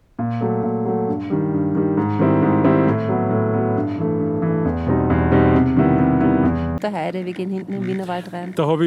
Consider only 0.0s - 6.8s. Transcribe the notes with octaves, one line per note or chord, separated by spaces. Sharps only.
A#2
F#3 A3
A#2
F#3 A3
G2
D#3 G3
G2
D#3 G3
G#2
D#3 G3 C4 E4
G#2
D#3 G3 C4 E4
A2
F#3 B3
A2
F#3 B3
G2
E3 A3
G2
E3 A3
E2
B2 G3 C4 D#4
E2
B2 G3 C4 D#4
C3
D#3 G3 B3 E4
C3
D#3 G3 B3 E4
E2